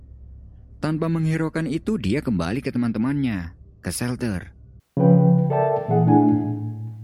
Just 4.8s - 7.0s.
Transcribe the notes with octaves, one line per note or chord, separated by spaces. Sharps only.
C#3 F3 B4 G5
A4 A#4 D5 E5 G5 A5
A#2 E3 G#4 F#5
A3 D4 E4 G#5
A2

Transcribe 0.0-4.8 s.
Tanpa menghiraukan itu dia kembali ke teman-temannya, ke shelter.